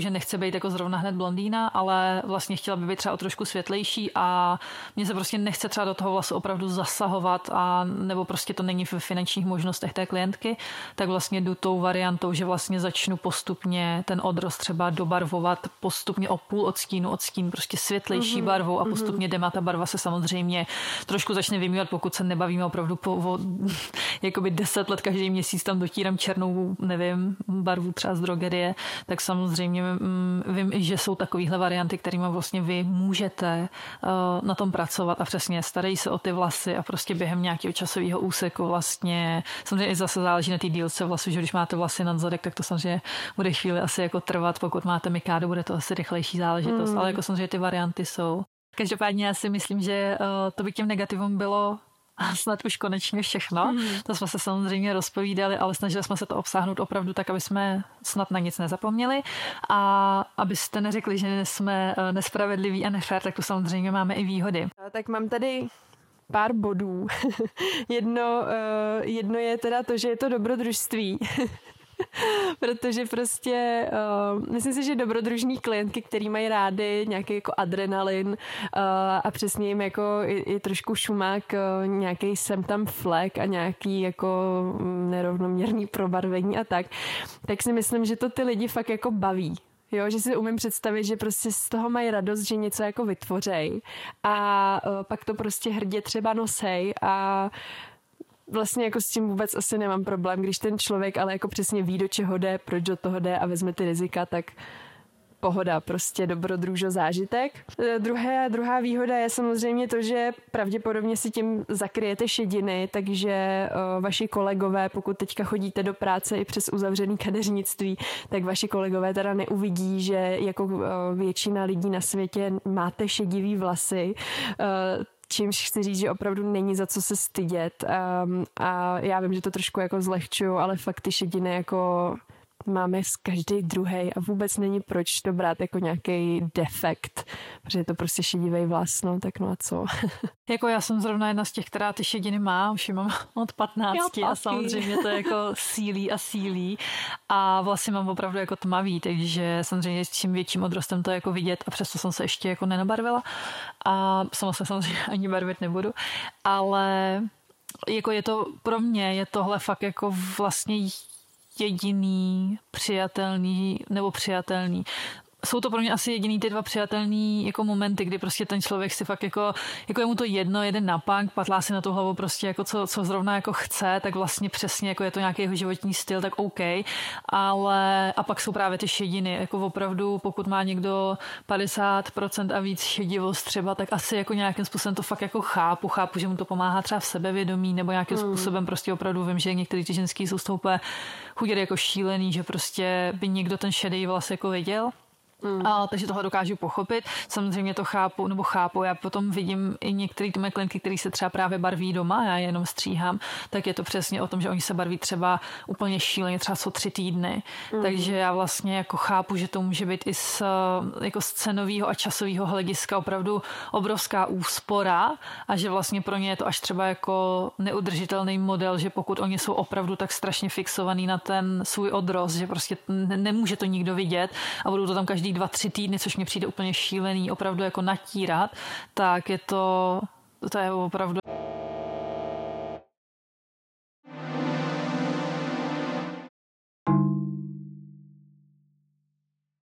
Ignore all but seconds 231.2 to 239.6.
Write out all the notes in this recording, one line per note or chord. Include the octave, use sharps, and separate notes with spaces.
D#2 A2
D#3 F3 B3 C4 D4
D3 G3 D#4 E4 G#5 C6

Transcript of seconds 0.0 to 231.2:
že nechce být jako zrovna hned blondýna, ale vlastně chtěla by být třeba o trošku světlejší a mě se prostě nechce třeba do toho vlasu opravdu zasahovat a nebo prostě to není v finančních možnostech té klientky, tak vlastně jdu tou variantou, že vlastně začnu postupně ten odrost třeba dobarvovat postupně o půl odstínu, odstín prostě světlejší mm-hmm. barvou a mhm. postupně mm-hmm. ta barva se samozřejmě trošku začne vymývat, pokud se nebavíme opravdu po o, jakoby deset let každý měsíc tam dotírám černou, nevím, barvu třeba z drogerie, tak samozřejmě mm, vím, že jsou takovéhle varianty, kterými vlastně vy můžete uh, na tom pracovat a přesně starají se o ty vlasy a prostě během nějakého časového úseku vlastně, samozřejmě zase záleží na té dílce vlasů, že když máte vlasy nad zadek, tak to samozřejmě bude chvíli asi jako trvat, pokud máte mikádu, bude to asi rychlejší záležitost, mm. ale jako samozřejmě ty varianty jsou. Každopádně já si myslím, že uh, to by tím negativem bylo snad už konečně všechno. Hmm. To jsme se samozřejmě rozpovídali, ale snažili jsme se to obsáhnout opravdu tak, aby jsme snad na nic nezapomněli a abyste neřekli, že jsme eh, nespravedliví a nefér, tak to samozřejmě máme i výhody. Tak mám tady pár bodů. jedno, uh, jedno je teda to, že je to dobrodružství. Protože prostě uh, myslím si, že dobrodružní klientky, který mají rády nějaký jako adrenalin uh, a přesně jim jako i, i trošku šumák, uh, nějaký sem tam flek a nějaký jako nerovnoměrný probarvení a tak, tak si myslím, že to ty lidi fakt jako baví. Jo, že si umím představit, že prostě z toho mají radost, že něco jako vytvořej a uh, pak to prostě hrdě třeba nosej a vlastně jako s tím vůbec asi nemám problém, když ten člověk ale jako přesně ví, do čeho jde, proč do toho jde a vezme ty rizika, tak pohoda, prostě dobrodružo zážitek. E, druhé, druhá výhoda je samozřejmě to, že pravděpodobně si tím zakryjete šediny, takže o, vaši kolegové, pokud teďka chodíte do práce i přes uzavřený kadeřnictví, tak vaši kolegové teda neuvidí, že jako o, většina lidí na světě máte šedivý vlasy. O, čímž chci říct, že opravdu není za co se stydět. Um, a já vím, že to trošku jako zlehčuju, ale fakt ty šediny jako máme z každý druhý a vůbec není proč to brát jako nějaký defekt, protože je to prostě šedivý vlas, no tak no a co. jako já jsem zrovna jedna z těch, která ty šediny má, už mám od 15 a samozřejmě to jako sílí a sílí. A vlasy mám opravdu jako tmavý, takže samozřejmě s čím větším odrostem to jako vidět a přesto jsem se ještě jako nenabarvila. A sama se samozřejmě ani barvit nebudu, ale jako je to pro mě, je tohle fakt jako vlastně jediný přijatelný nebo přijatelný jsou to pro mě asi jediný ty dva přijatelný jako momenty, kdy prostě ten člověk si fakt jako, jako je mu to jedno, jeden na punk, patlá si na tu hlavu prostě jako co, co zrovna jako chce, tak vlastně přesně jako je to nějaký jeho životní styl, tak OK, ale a pak jsou právě ty šediny, jako opravdu pokud má někdo 50% a víc šedivost třeba, tak asi jako nějakým způsobem to fakt jako chápu, chápu, že mu to pomáhá třeba v sebevědomí nebo nějakým mm. způsobem prostě opravdu vím, že některý ty ženský jsou z toho chuděry jako šílený, že prostě by někdo ten šedý vlas jako viděl Mm. A, takže tohle dokážu pochopit. Samozřejmě to chápu, nebo chápu, já potom vidím i některé ty klientky, které se třeba právě barví doma, já jenom stříhám, tak je to přesně o tom, že oni se barví třeba úplně šíleně, třeba co tři týdny. Mm. Takže já vlastně jako chápu, že to může být i z, jako z cenového a časového hlediska opravdu obrovská úspora a že vlastně pro ně je to až třeba jako neudržitelný model, že pokud oni jsou opravdu tak strašně fixovaný na ten svůj odrost, že prostě nemůže to nikdo vidět a budou to tam každý každý dva, tři týdny, což mě přijde úplně šílený, opravdu jako natírat, tak je to to je opravdu